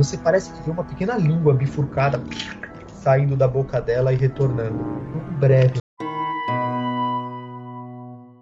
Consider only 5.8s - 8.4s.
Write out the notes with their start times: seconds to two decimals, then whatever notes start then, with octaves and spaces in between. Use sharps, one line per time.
6.00 D#3 B5
6.48 B2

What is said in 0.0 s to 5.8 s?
você parece que vê uma pequena língua bifurcada saindo da boca dela e retornando. Um breve